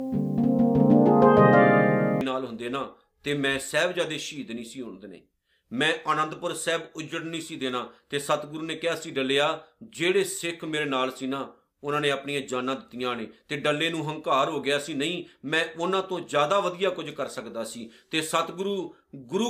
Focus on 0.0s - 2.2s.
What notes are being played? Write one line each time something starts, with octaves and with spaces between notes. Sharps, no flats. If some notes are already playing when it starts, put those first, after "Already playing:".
Already playing: C4
D3 G3 A#3
A#3
C4
A#3
D3 G#3 C4
A#3 D4
F4 G#4
G#4 C5
C3 D#3 G3 C5 D#5
D5 F5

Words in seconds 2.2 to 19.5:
ਨਾਲ ਹੁੰਦੇ ਨਾ, ਤੇ ਮੈਂ ਸਹਿਬਜ਼ਾਦੇ ਸ਼ਹੀਦ ਨਹੀਂ ਸੀ ਹੋਣ ਦੇਣੇ। ਮੈਂ ਆਨੰਦਪੁਰ ਸਾਹਿਬ ਉਜੜ ਨਹੀਂ ਸੀ ਦੇਣਾ, ਤੇ ਸਤਿਗੁਰੂ ਨੇ ਕਿਹਾ ਸੀ, ਡੱਲਿਆ, ਜਿਹੜੇ ਸਿੱਖ ਮੇਰੇ ਨਾਲ ਸੀ ਨਾ ਉਹਨਾਂ ਨੇ ਆਪਣੀਆਂ ਜਾਨਾਂ ਦਿੱਤੀਆਂ ਨੇ ਤੇ ਡੱਲੇ ਨੂੰ ਹੰਕਾਰ ਹੋ ਗਿਆ ਸੀ, ਨਹੀਂ, ਮੈਂ ਉਹਨਾਂ ਤੋਂ ਜ਼ਿਆਦਾ ਵਧੀਆ ਕੁਝ ਕਰ ਸਕਦਾ ਸੀ। ਤੇ ਸਤਿਗੁਰੂ, ਗੁਰੂ